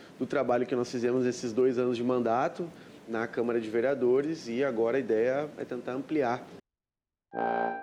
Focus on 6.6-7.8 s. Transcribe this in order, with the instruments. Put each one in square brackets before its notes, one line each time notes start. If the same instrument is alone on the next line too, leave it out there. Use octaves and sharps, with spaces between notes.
[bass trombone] A#1 [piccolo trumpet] G5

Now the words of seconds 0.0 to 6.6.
do trabalho que nós fizemos esses dois anos de mandato na Câmara de Vereadores e agora a ideia é tentar ampliar